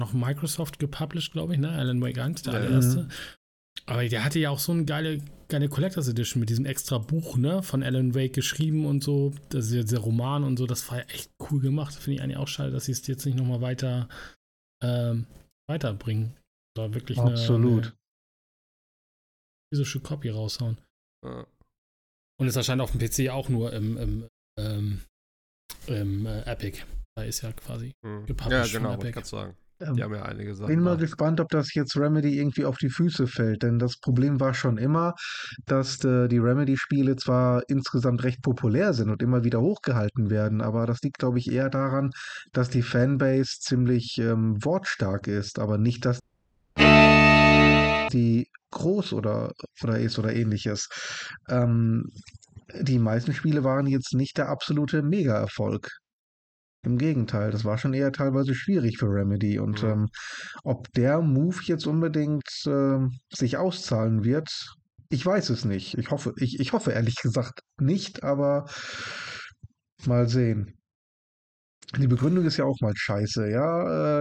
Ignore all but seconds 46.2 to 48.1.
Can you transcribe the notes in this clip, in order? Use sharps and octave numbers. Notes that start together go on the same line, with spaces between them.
D2 A3 D#5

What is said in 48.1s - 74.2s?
die groß oder, oder ist oder ähnliches. Ähm, die meisten Spiele waren jetzt nicht der absolute Mega-Erfolg. Im Gegenteil, das war schon eher teilweise schwierig für Remedy. Und mhm. ähm, ob der Move jetzt unbedingt äh, sich auszahlen wird, ich weiß es nicht. Ich hoffe, ich, ich hoffe ehrlich gesagt nicht, aber mal sehen. Die Begründung ist ja auch mal scheiße. Ja,